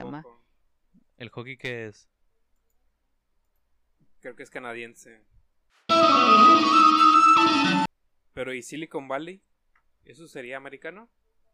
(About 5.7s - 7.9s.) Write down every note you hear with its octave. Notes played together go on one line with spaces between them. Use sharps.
E4 E6
D#4 D#6
C#4
B3 C#6
A3 D#6
G#3
E4
D#4 D#6
C#6
E6
D#6
E6
D#6
E6
E4 A5
D#4
C#4
F#3